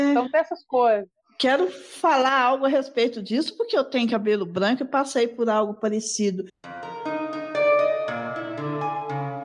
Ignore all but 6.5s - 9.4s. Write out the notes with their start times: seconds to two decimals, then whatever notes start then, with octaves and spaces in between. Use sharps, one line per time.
6.64 F2
6.83 A#4
7.05 D#4
7.33 D#4
7.55 D5
7.79 D#5
8.08 A#2
8.36 E4
8.57 D3
8.81 G#5
9.09 C#3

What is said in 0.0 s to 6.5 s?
É. Então tem essas coisas quero falar algo a respeito disso, porque eu tenho cabelo branco e passei por algo parecido.